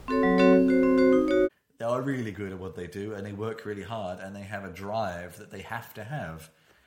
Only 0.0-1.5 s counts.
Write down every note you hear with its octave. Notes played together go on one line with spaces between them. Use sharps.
C4 F#4 A4 C#5
F#3
C4 F#4 A4 C#5
C4
F#4 C5
C4
F#4 C5
D#4
F#4 C#5